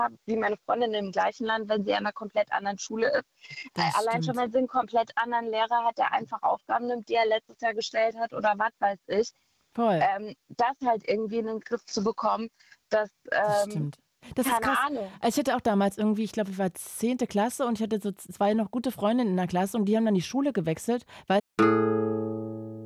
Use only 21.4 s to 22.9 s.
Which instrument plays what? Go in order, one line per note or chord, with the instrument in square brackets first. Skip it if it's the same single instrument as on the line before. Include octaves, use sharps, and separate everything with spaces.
[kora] A2 G#4